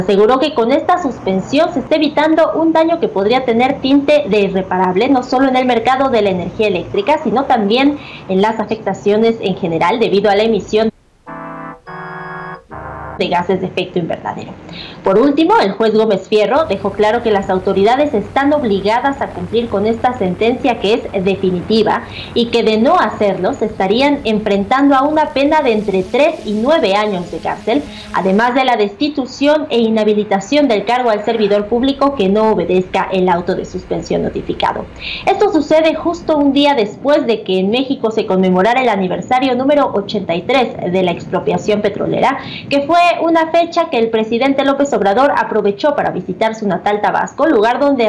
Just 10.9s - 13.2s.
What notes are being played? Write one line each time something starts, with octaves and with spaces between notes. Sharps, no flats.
E3 A3 C4 D4 E4
D#3 F3 F#4 G#6
D2 G#2 C3 D#3